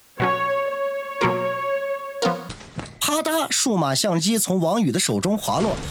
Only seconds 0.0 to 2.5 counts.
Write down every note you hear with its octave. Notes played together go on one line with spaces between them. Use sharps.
B2 F#3 C#4 C#5
C#5
B2 F#3 A#3 F4 A#4
F3 B3 F4 A#4